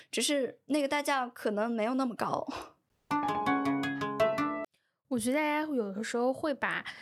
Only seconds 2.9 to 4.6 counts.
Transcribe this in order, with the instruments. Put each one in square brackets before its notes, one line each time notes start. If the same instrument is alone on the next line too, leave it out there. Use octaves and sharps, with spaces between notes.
[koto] D4 [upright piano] A5
[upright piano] G#5
[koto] G#3
[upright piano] G#5
[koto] C#4 [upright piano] F#5
[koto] C#3
G#4
G#3
[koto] A3 [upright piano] E5
[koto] D4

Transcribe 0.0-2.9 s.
只是那个代价可能没有那么高。